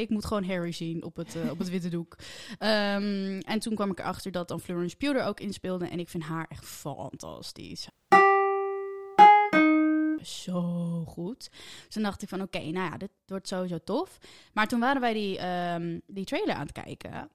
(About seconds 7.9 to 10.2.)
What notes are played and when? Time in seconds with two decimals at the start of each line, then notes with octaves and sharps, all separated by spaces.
8.12 G4
9.19 G#4
9.53 D#4